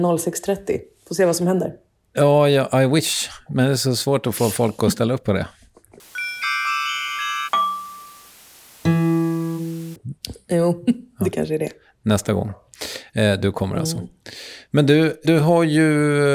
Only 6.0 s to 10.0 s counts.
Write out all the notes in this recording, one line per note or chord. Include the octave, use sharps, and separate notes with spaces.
F#6 D7
D6 E6 G6 C7 C#7 D#7
D6 E6 E7
F#7 G7
G#6 E7 F#7
D6
E3